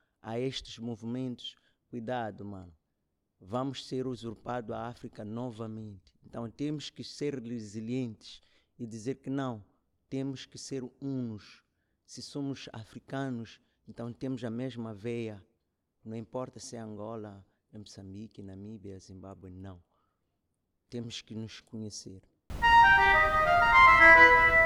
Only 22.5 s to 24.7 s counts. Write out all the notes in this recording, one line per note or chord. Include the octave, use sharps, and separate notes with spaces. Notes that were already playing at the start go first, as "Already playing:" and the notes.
A#5
G5
G4
D#5
D#5
F5
A#5
C6
E5
E4
B4
E5